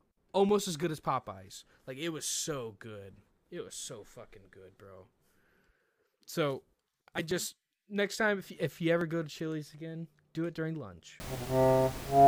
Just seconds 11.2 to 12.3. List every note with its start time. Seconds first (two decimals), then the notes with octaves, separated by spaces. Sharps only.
11.25 C3
11.34 B2
11.44 C3
12.04 C#3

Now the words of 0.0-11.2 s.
almost as good as Popeyes. Like it was so good. It was so fucking good, bro. So, I just next time if you, if you ever go to Chili's again, do it during lunch.